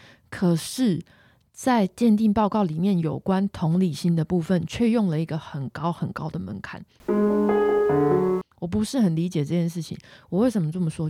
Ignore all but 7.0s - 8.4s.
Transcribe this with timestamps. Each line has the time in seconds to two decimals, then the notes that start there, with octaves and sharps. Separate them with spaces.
7.08 G#3
7.29 D4
7.49 G#4
7.69 G#4
7.89 D3
8.10 F#3